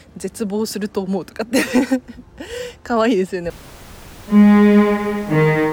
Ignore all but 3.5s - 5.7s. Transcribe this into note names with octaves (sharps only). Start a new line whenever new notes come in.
G#3
D#3